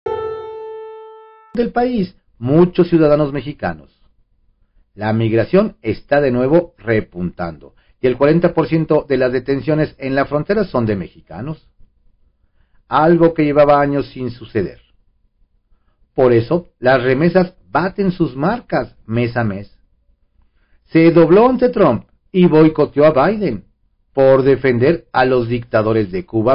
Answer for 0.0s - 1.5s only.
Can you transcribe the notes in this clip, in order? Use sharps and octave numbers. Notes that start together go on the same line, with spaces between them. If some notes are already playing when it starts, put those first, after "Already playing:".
A4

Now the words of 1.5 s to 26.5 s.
del país muchos ciudadanos mexicanos. La migración está de nuevo repuntando y el 40% de las detenciones en la frontera son de mexicanos. Algo que llevaba años sin suceder. Por eso, las remesas baten sus marcas mes a mes. Se dobló ante Trump y boicoteó a Biden por defender a los dictadores de Cuba,